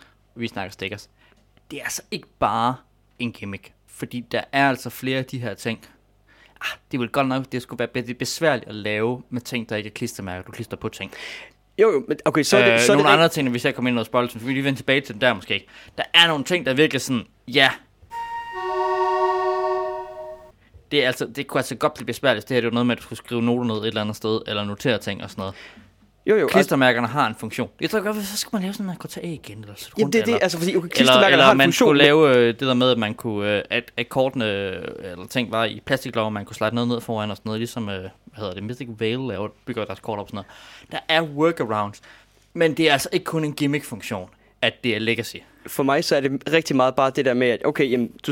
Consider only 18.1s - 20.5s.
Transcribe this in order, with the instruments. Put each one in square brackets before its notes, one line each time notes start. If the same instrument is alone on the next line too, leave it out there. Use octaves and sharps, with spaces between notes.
[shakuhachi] A#5
[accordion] F#4
[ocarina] D#5